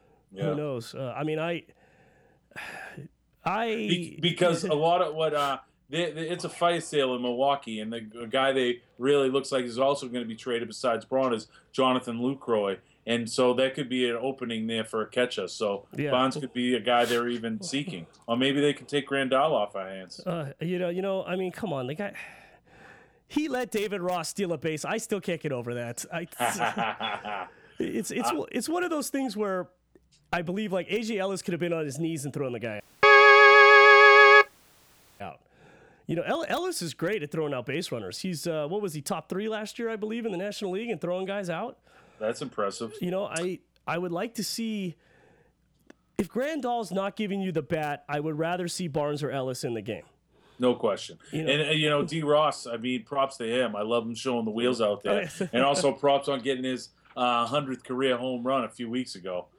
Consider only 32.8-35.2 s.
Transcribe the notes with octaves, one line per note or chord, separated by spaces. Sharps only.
G#4 C#5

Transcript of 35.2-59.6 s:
out. You know, Ellis is great at throwing out base runners. He's uh, what was he top three last year, I believe, in the National League and throwing guys out. That's impressive. You know, I I would like to see if Grandal's not giving you the bat, I would rather see Barnes or Ellis in the game. No question. You know- and, uh, you know, D. Ross, I mean, props to him. I love him showing the wheels out there. and also props on getting his uh, 100th career home run a few weeks ago.